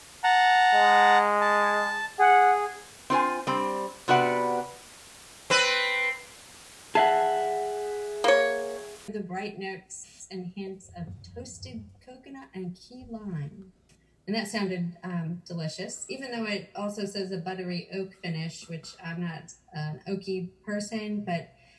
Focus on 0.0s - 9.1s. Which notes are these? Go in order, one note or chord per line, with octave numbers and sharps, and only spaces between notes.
F#5 A5 A#5
G#3
A5
G#4 F#5
C4 F4 C5 G#5
G3 C4
C3 B3 F#4 B4 D5 F#5
C4 B4
G#4 E5 F#5 A5
A#3 C#5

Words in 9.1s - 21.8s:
the bright notes and hints of toasted coconut and key lime. And that sounded um, delicious, even though it also says a buttery oak finish, which I'm not an oaky person, but